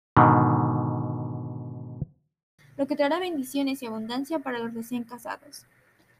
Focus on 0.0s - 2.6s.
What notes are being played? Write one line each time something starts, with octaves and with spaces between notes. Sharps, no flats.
G#2 B2 D3 D#3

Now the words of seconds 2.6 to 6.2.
lo que traerá bendiciones y abundancia para los recién casados.